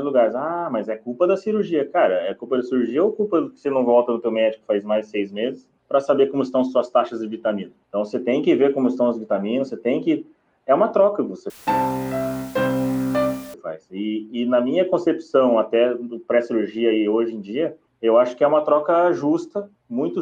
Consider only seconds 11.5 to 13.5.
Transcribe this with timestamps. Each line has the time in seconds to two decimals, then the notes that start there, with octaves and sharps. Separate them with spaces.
11.67 C2 C3 G3 C4 A5
12.11 E5
12.55 C2 C3 G3 C4 C5
13.15 D5